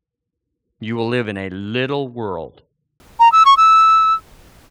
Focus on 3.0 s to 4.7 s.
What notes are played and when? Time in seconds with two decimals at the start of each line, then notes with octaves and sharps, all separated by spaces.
3.20 A#5
3.32 E6
3.46 C#6
3.57 E6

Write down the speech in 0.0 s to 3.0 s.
You will live in a little world